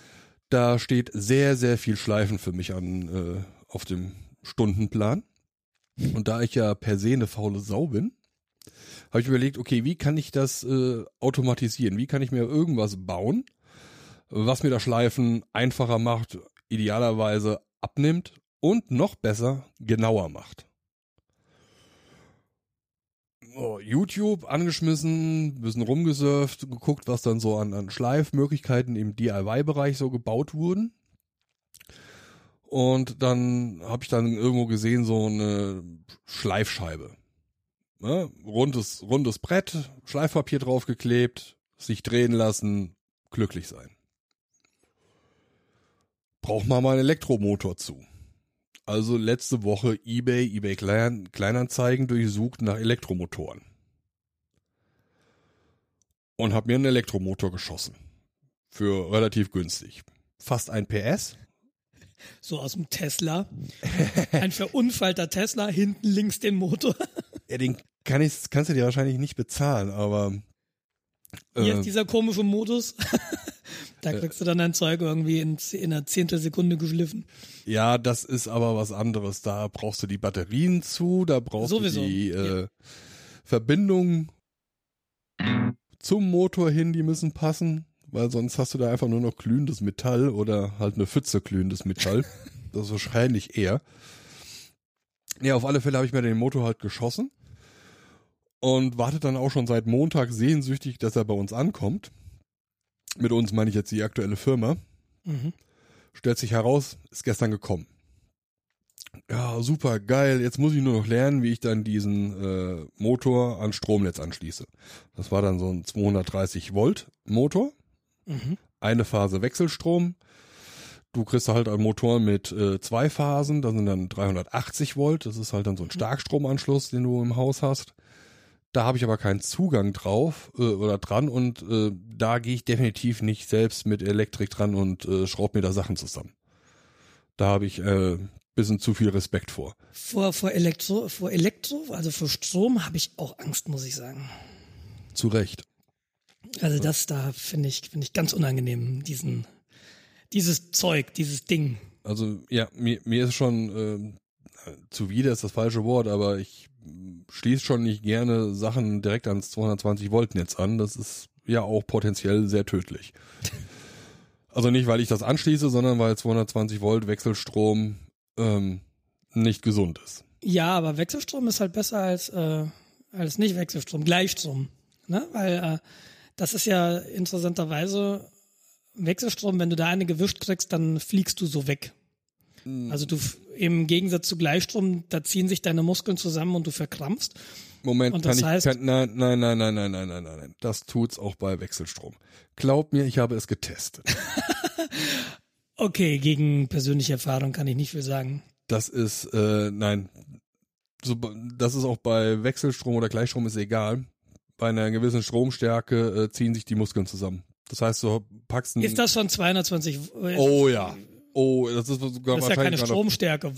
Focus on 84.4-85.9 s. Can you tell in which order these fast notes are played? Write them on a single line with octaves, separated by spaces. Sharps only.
F2 G#2 B2